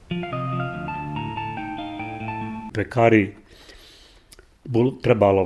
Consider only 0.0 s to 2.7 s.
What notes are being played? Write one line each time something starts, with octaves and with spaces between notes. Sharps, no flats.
F3
F5
C3 D#5
F3
F5
D2
A5
D2
A2 A#5
A2 A5
D#4 G5
D#4 F5
A2 G5
A2
A5
A3